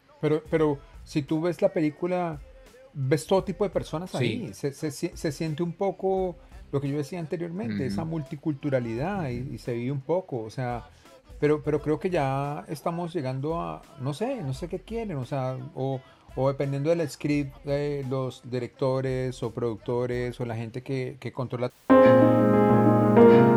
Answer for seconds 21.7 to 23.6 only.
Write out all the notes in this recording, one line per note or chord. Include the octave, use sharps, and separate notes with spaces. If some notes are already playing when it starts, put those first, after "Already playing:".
C4 G#4
A#2
D#4
G#3
G#4
A#2
D#4
G#3
A#3 F4
C3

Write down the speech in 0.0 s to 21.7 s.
Pero, pero si tú ves la película, ves todo tipo de personas ahí. Sí. Se, se se siente un poco lo que yo decía anteriormente, Ujú. esa multiculturalidad y, y se vive un poco. O sea, pero, pero creo que ya estamos llegando a, no sé, no sé qué quieren. O sea, o, o dependiendo del script, de los directores o productores o la gente que, que controla